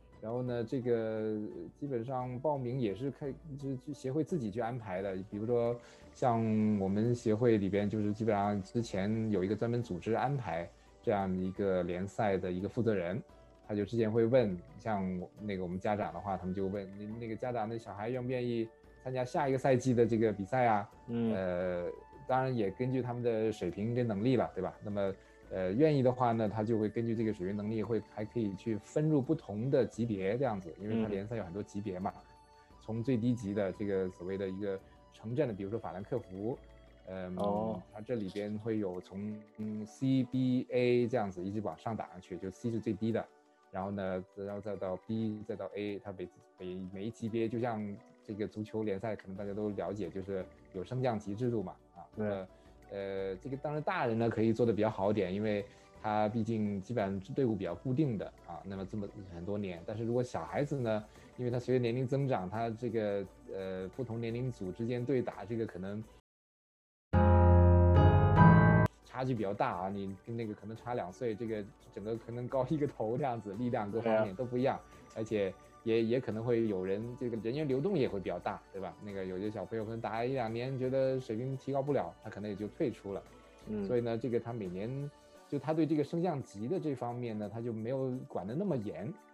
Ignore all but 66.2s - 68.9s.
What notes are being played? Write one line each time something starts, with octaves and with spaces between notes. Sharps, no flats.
F2 G#3 G#4
G1 G#4
A1 G#3 A3 B5 G6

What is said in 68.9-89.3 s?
差距比较大啊，你跟那个可能差两岁，这个整个可能高一个头这样子，力量各方面都不一样，而且也也可能会有人这个人员流动也会比较大，对吧？那个有些小朋友可能打一两年，觉得水平提高不了，他可能也就退出了。嗯，所以呢，这个他每年就他对这个升降级的这方面呢，他就没有管得那么严，